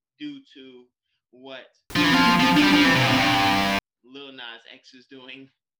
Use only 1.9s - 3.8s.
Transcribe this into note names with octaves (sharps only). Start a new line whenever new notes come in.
F3 D4
E3
F3 C4
A#3
F3 C4
F3 D4
G3
D4
F3
E3 C4
C3
A#2
A2
G2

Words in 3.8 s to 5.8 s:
Lil Nas X is doing